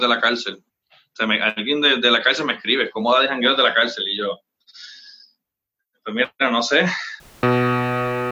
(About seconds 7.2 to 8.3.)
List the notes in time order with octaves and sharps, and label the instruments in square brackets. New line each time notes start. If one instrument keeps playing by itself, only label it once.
[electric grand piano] B2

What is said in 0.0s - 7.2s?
de la cárcel? O sea, alguien de, la cárcel me escribe, ¿cómo da jangueos de la cárcel? Y yo, pues mira, no sé.